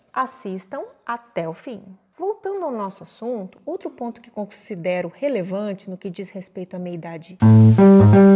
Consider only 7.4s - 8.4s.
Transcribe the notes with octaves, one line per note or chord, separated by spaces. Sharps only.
A2
G3
G#2
G3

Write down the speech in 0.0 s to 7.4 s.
Assistam até o fim. Voltando ao nosso assunto, outro ponto que considero relevante no que diz respeito à meia-idade